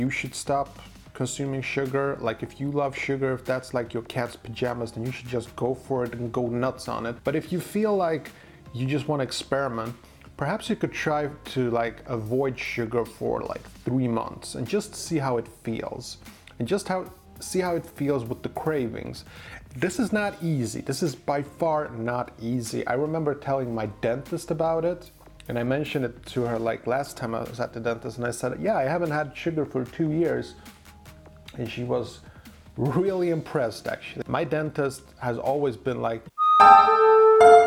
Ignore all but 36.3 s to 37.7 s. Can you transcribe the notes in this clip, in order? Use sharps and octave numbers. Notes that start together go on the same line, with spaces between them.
D#6
G5 A5 E6
A4
F5